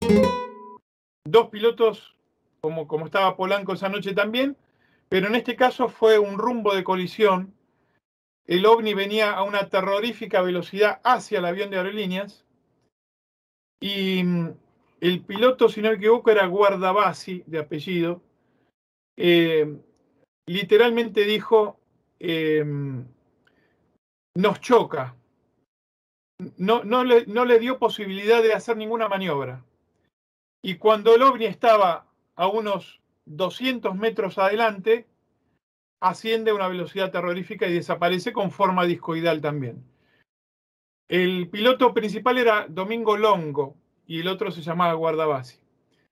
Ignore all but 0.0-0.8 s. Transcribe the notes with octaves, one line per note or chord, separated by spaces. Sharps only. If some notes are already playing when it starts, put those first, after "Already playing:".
A#3
G#3
C5
B4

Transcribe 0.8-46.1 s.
dos pilotos, como, como estaba Polanco esa noche también, pero en este caso fue un rumbo de colisión. El ovni venía a una terrorífica velocidad hacia el avión de aerolíneas y mm, el piloto, si no me equivoco, era Guardabasi de apellido. Eh, literalmente dijo, Em, nos choca. No, no, le, no le dio posibilidad de hacer ninguna maniobra. Y cuando el ovni estaba a unos 200 metros adelante, asciende a una velocidad terrorífica y desaparece con forma discoidal también. El piloto principal era Domingo Longo y el otro se llamaba Guardabasi.